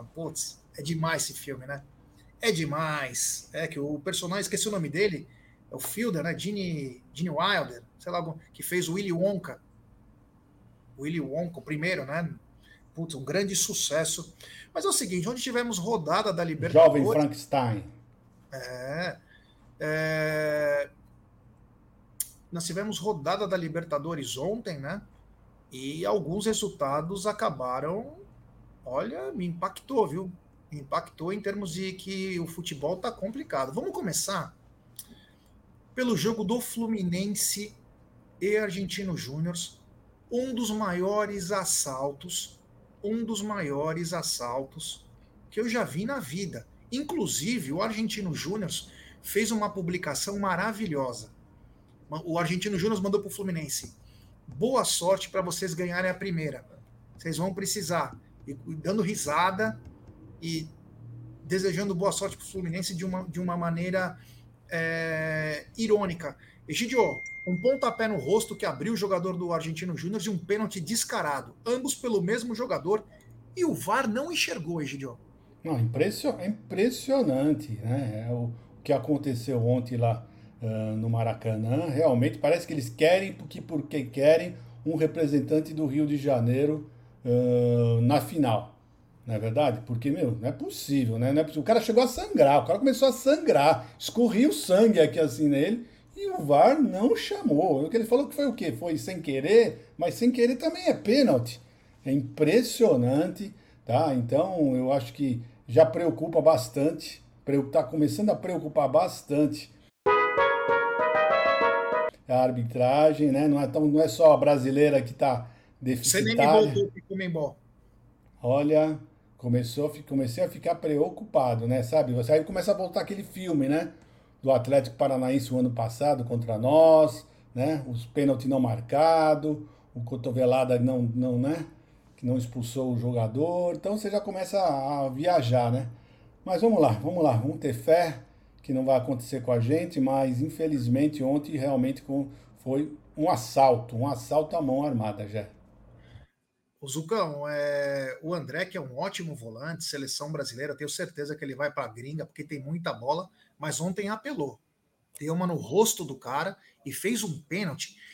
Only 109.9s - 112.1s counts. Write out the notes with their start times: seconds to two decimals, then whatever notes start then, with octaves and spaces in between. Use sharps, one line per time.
110.06 G#4 B4
110.37 A#4 C#5
110.68 A#4 C#5
110.99 B4 D#5
111.15 D#5 G5
111.30 C#5 E5
111.46 C#5 E5
111.61 A#4 C#5
111.92 B4 D#5